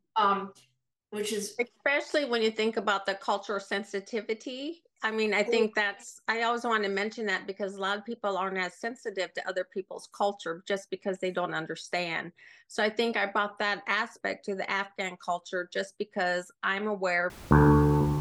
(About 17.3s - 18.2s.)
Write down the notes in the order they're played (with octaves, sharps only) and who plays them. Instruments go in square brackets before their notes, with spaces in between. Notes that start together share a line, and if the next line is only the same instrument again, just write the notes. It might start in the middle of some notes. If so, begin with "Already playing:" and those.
[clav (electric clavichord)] D2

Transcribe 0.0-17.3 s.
um which is especially when you think about the cultural sensitivity i mean i think that's i always want to mention that because a lot of people aren't as sensitive to other people's culture just because they don't understand. So i think i brought that aspect to the afghan culture just because i'm aware